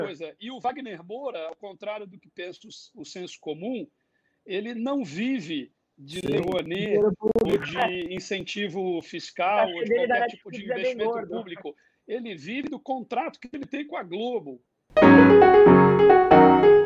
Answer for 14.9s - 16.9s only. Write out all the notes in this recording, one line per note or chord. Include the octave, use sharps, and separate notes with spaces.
D#5
G#2 F#3 C#4 C#5
B4
G#4
F#4
G#4
F#2 C#3 F#3 C#4
G#4
F#4
F#2 D#3 F#3 D#4 F#4
G#4